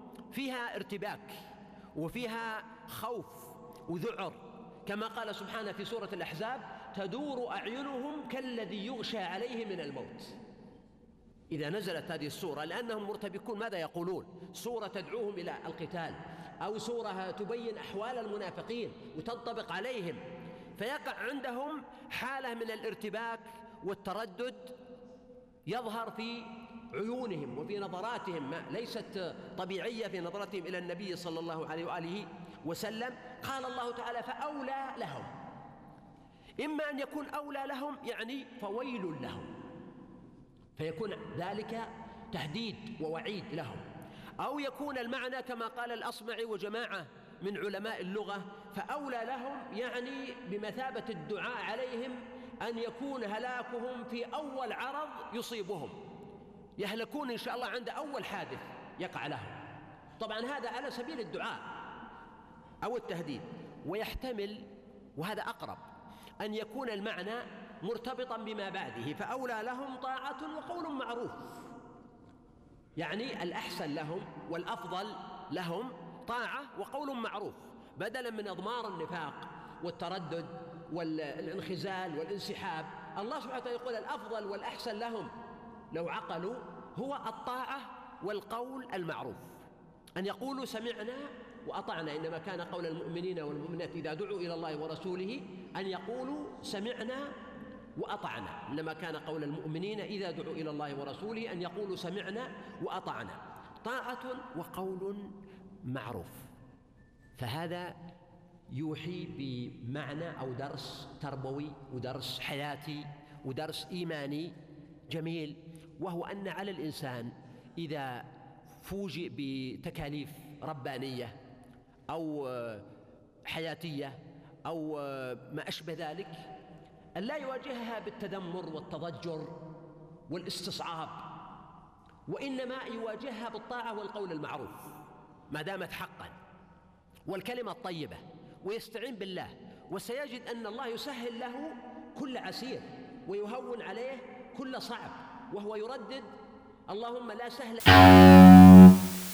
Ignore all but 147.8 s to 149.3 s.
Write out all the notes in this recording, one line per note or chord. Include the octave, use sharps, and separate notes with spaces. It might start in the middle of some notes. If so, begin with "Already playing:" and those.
F#2